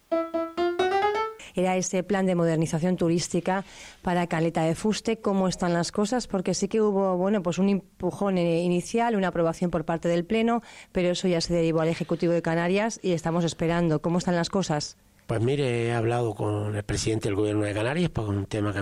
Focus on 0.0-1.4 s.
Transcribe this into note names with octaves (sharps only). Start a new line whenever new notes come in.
E4
E4
F4
F#4
G4
G#4
A4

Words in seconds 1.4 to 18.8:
era ese plan de modernización turística para Caleta de Fuste. ¿Cómo están las cosas? Porque sí que hubo bueno, pues un empujón eh, inicial, una aprobación por parte del Pleno, pero eso ya se derivó al Ejecutivo de Canarias y estamos esperando. ¿Cómo están las cosas? Pues mire, he hablado con el presidente del gobierno de Canarias por un tema que